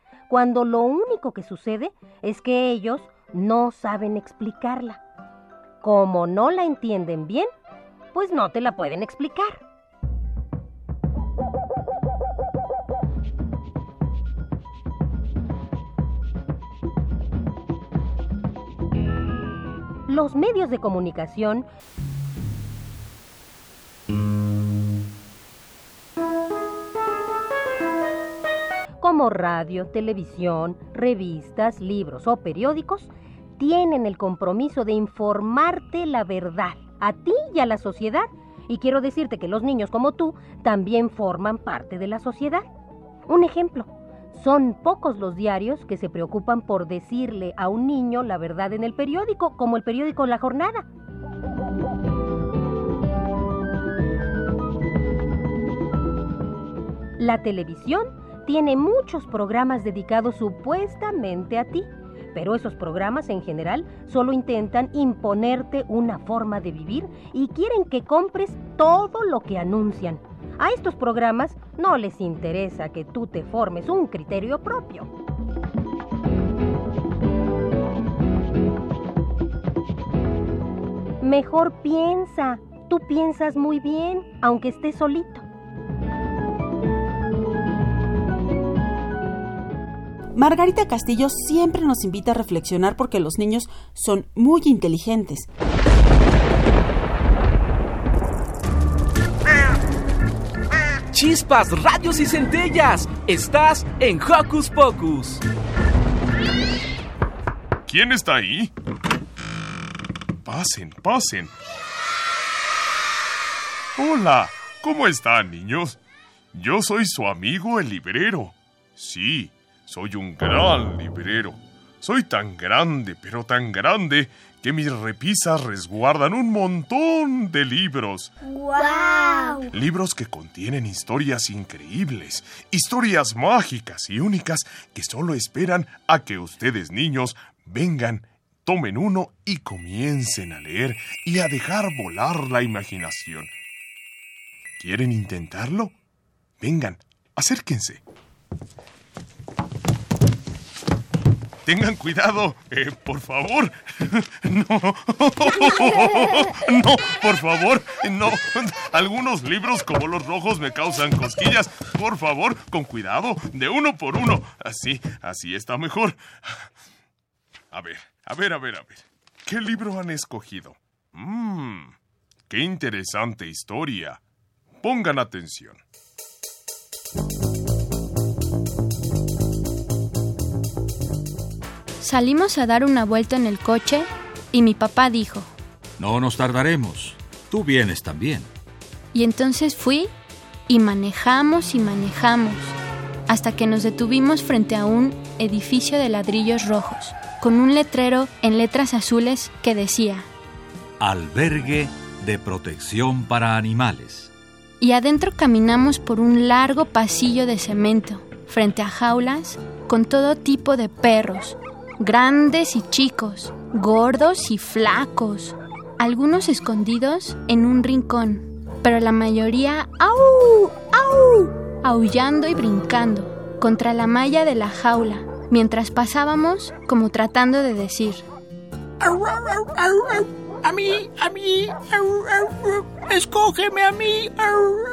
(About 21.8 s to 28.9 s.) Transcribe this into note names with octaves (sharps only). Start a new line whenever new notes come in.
C#3
D1 G#2
G#2
E4
G#4
A4
G#4
A4
C#5
C5
E4
D#5
D#5
F#5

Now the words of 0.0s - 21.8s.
cuando lo único que sucede es que ellos no saben explicarla. Como no la entienden bien, pues no te la pueden explicar. Los medios de comunicación,